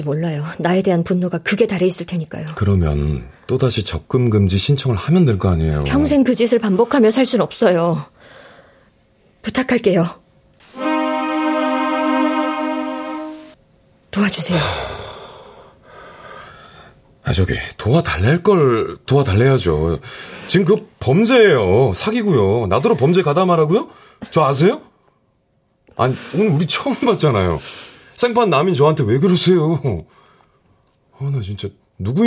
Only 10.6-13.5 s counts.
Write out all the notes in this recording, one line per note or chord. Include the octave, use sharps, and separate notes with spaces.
C4 D#4